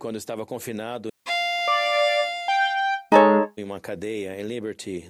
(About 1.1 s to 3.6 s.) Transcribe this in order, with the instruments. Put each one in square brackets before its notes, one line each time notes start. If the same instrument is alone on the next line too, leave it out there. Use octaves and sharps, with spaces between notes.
[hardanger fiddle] F5
[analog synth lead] D5
G5
[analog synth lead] G#3 [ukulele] D#4 A4 C#5